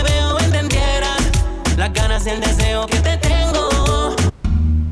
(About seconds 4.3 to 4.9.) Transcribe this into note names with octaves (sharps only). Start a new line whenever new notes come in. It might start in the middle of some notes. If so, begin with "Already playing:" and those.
D#2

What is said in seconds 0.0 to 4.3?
veo llenas el deseo que te tengo.